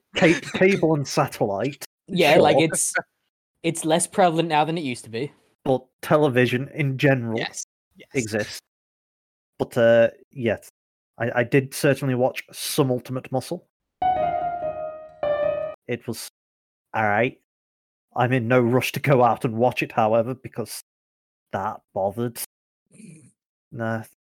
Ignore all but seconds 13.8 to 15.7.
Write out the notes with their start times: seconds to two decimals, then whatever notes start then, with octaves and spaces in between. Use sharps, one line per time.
14.02 F#5
14.16 D#5
14.23 F5
14.41 F5
14.62 D#5
15.23 D5
15.43 D#5